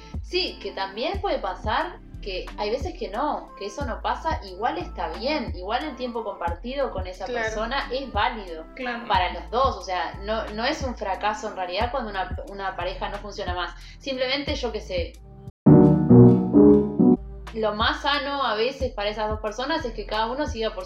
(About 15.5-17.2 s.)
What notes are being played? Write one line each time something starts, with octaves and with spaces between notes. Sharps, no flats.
D#2 D#3 F#3 D4
B1 B2 F#3 A#3
D2 D3 G#3
D3 F#3 B3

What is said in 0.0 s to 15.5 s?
Sí, que también puede pasar que hay veces que no, que eso no pasa, igual está bien, igual el tiempo compartido con esa Claro. persona es válido Claro. para los dos, o sea, no, no es un fracaso en realidad cuando una, una pareja no funciona más, simplemente yo que sé,